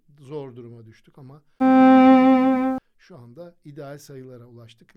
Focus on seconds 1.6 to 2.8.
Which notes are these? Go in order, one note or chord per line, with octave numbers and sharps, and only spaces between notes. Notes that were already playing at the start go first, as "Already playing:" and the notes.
Already playing: C4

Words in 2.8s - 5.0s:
şu anda ideal sayılara ulaştık.